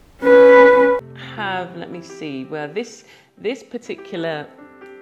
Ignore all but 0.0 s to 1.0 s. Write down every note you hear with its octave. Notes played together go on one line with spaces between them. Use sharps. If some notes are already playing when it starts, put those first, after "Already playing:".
C#4 B4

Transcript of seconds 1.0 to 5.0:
have. Let me see. Well, this this particular